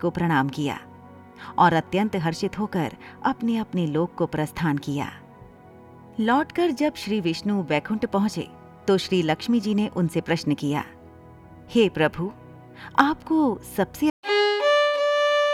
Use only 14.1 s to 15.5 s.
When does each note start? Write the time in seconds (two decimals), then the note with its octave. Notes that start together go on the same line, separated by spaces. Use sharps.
14.25 G#4
14.62 D5
14.97 D5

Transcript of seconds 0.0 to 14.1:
को प्रणाम किया और अत्यंत हर्षित होकर अपने अपने लोक को प्रस्थान किया। लौटकर जब श्री विष्णु वैकुंठ पहुँचे तो श्री लक्ष्मी जी ने उनसे प्रश्न किया, हे प्रभु, आपको सबसे